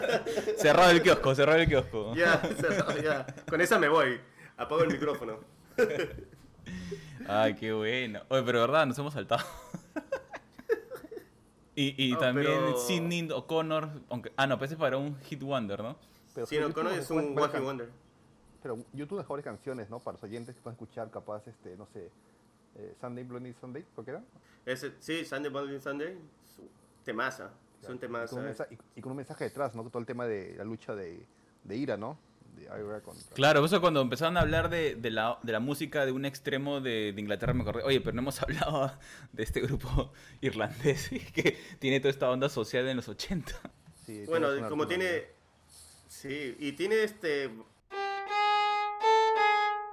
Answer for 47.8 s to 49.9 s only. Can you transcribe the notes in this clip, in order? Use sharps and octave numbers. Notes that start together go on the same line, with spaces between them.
G4
G#4
A4
G#4